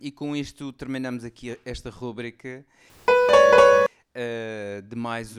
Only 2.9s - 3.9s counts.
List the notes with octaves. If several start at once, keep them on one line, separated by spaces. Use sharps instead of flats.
B4
D5
C#5
B4
C#5